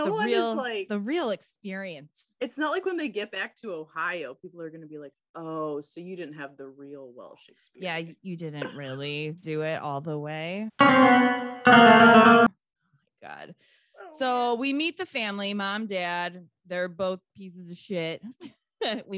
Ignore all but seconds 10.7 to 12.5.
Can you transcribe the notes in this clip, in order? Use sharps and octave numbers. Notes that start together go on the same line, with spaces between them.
C#4
C4
B3
B3
A#3
A3
A#3
A3
A#3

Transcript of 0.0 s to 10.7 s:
no the one is real, like- the real experience. it's not like when they get back to Ohio, people are going to be like, "Oh, so you didn't have the real Welsh experience." Yeah, you didn't really do it all the way.